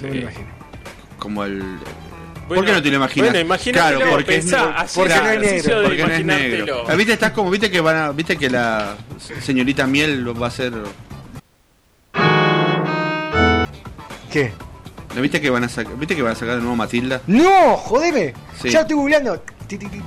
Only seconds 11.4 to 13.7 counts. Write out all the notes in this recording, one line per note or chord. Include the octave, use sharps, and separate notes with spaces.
D3 D#3 F3 G#3 F#4
D#4
E2 G#2 A4 F#5